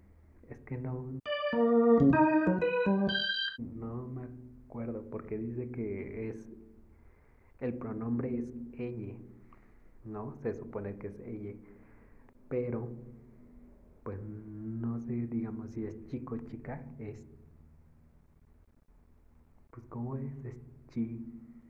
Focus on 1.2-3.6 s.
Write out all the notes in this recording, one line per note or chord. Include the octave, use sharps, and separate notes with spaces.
D5
A#3
C#3
D#4
F#3
B4
G3
G6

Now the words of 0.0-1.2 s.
es que no,